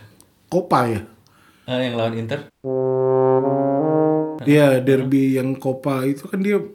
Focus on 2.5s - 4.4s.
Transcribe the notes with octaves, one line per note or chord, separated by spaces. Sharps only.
C3
C#3
D#3